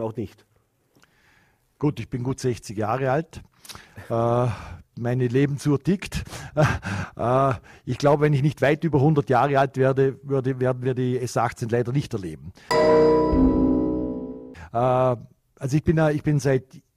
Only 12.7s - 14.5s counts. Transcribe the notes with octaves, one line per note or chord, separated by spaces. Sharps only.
B1 D#3 E4 B5
C4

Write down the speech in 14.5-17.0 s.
Äh, also ich bin, ich bin seit